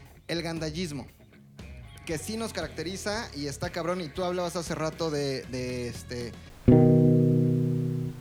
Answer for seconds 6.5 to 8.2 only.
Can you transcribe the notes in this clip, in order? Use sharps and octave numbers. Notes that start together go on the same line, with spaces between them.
B2 D#3